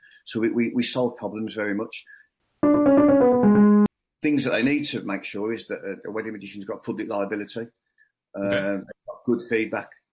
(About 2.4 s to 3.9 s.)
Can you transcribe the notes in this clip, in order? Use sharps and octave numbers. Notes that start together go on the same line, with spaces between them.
D4
D4
C#4
D4
C#4
B3
B3
G#3
G#3